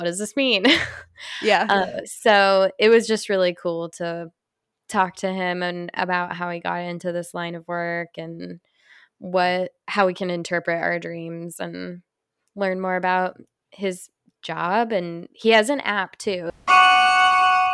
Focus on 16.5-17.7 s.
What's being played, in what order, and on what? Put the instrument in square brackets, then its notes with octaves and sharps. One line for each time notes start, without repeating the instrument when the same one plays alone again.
[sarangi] F#5 [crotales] C#6 D6 D#7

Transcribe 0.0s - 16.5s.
What does this mean? Yeah. uh, so it was just really cool to talk to him and about how he got into this line of work and what how we can interpret our dreams and learn more about his job. And he has an app too.